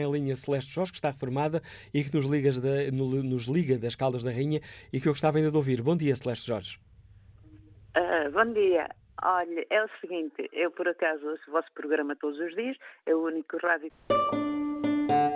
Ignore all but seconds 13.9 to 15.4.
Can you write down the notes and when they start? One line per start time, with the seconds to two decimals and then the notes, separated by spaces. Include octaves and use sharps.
14.10 D5
14.32 D4
14.84 D4
15.09 D3